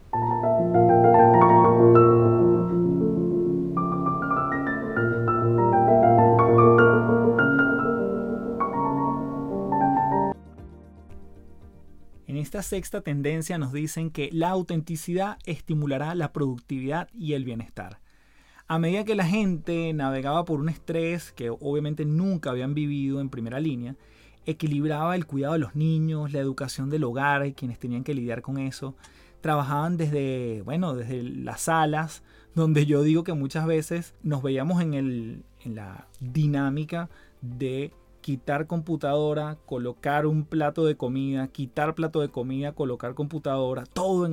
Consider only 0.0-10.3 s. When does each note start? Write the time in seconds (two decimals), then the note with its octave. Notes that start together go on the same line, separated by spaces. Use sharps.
0.13 A#2 A5
0.22 A#5
0.28 A#3 A5
0.43 A#3 E5
0.58 F3
0.74 A#2 F5
0.89 A#2 G5
1.04 A#3 F5
1.14 A5
1.19 A#2 G5
1.34 F3 A#5
1.41 C#6
1.49 A#2 A#5
1.64 A#2 C#6
1.80 A#2
1.94 A#2 E6
2.10 A#2
2.25 A#2
2.40 F3
2.55 F3
2.71 F3
2.85 C#3
3.01 A3
3.16 F3
3.31 F3
3.46 C#3
3.60 C#3
3.76 F3 D6
3.91 C#3 D6
4.06 C#3 D6
4.21 C#3 F6
4.30 D6
4.36 C#3 E6
4.52 C#3 A#6
4.66 A3 A6
4.82 A3
4.96 A#2 F6
5.12 A#2
5.27 A#2 E6
5.42 A#2
5.57 G3 A#5
5.72 A#2 G5
5.87 A#3 E5
6.02 A#2 F5
6.18 A#2 A5
6.33 A#2
6.39 C#6
6.48 A#2
6.58 D6
6.63 A#3
6.78 A#3 F6
6.93 A#3
7.09 A#3
7.24 A#3
7.39 C#3 F6
7.53 C#3
7.59 F6
7.69 A#3
7.79 E6
7.85 A#3
7.99 G3
8.14 A#3
8.30 A#3
8.45 A#3
8.60 G3 C#6
8.73 C#3 A#5
8.85 C#3 A5
8.97 A#5
9.05 A#3
9.21 C#3
9.35 C#3
9.50 G3
9.65 C#3
9.72 A5
9.81 C#3 G5
9.95 C#3 A5
10.11 G3 A#5